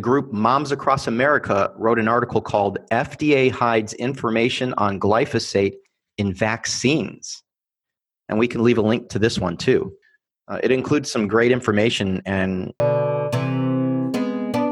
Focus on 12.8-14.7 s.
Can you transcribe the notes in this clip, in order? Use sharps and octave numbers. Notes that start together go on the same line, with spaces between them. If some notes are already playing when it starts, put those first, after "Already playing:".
Already playing: B2 D3
C3 E3
G#3 B3
B3 D4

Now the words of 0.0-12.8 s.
group Moms Across America wrote an article called FDA Hides Information on Glyphosate in Vaccines. And we can leave a link to this one too. Uh, it includes some great information and